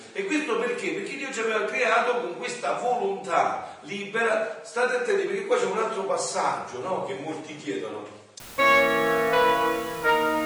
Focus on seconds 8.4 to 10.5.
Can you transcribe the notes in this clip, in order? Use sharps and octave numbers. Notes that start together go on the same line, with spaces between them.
E3 A#3 C#4 C#5
B4
D#3 A#3 D#4 A#4